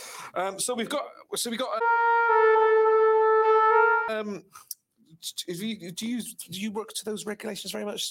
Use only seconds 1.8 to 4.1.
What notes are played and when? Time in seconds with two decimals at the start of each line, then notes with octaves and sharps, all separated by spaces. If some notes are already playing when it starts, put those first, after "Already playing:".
Already playing: A#4
2.29 A4
2.57 A4
2.86 A4
3.43 A4
3.71 A#4